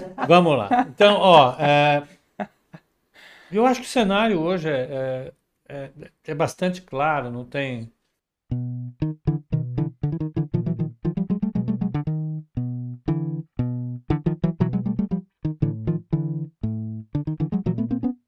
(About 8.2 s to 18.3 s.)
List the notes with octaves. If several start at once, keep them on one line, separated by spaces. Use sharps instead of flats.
B2
D#3
D3 E3
B2 D#3
D3 E3
D3
E3
D#3
D3 E3
A#2 D#3 F3
E3 F#3
D#3 F3
D#3 F3
F3 G3
F#3 G#3
G3 A3
B2 F#3 G#3
G3 A3
F#3 G#3
D3
D#3
B2
D3 E3
B2
D3 E3
D#3 F3
E3 F#3
B2 E3 F#3
F#3 G#3
G3 A3
G3 A3
F3 G3
D#3
A2 D3 E3
D#3 F3
D3 E3
A2
D3
D#3
D3 E3
F#3 G#3
A#2 E3 F#3
A3 B3
A#3 C4
B3 C#4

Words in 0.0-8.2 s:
vamos lá. Então, ó, é, eu acho que o cenário hoje é, é é, é bastante claro, não tem,